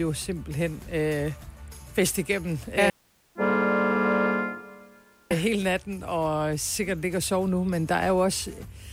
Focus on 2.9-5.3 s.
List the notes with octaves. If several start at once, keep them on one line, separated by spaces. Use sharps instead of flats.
G#2 D3 G3 A#3 F4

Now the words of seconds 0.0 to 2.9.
jo simpelthen øh, feste igennem Ja.